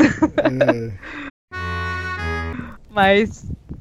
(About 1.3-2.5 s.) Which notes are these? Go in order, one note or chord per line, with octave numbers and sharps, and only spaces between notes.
F2 F#4
E2 G#4